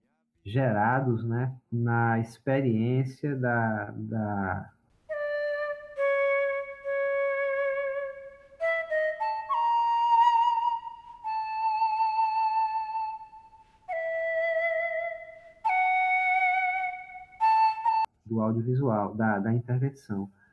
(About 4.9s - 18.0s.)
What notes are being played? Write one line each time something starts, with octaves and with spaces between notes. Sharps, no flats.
D#5
D5
C#5
C#5
E5
D#5
A5
C#6
A#5
A5
F#5
E5
A5
F#5
A5
A#5
A5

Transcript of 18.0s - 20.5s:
do audiovisual, da, da intervenção.